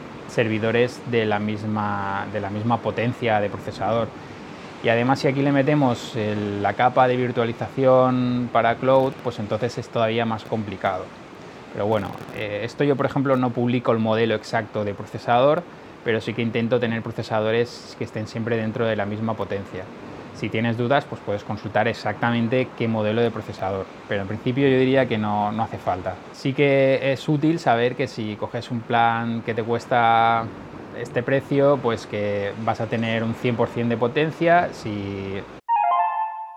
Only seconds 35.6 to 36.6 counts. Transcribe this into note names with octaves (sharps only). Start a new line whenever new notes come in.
A#5
G#5
F5
C6
A5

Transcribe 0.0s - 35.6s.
servidores de la misma, de la misma potencia de procesador. Y además si aquí le metemos la capa de virtualización para cloud, pues entonces es todavía más complicado. Pero bueno, eh, esto yo por ejemplo no publico el modelo exacto de procesador, pero sí que intento tener procesadores que estén siempre dentro de la misma potencia. Si tienes dudas, pues puedes consultar exactamente qué modelo de procesador, pero en principio yo diría que no, no hace falta. Sí que es útil saber que si coges un plan que te cuesta este precio, pues que vas a tener un 100% de potencia, si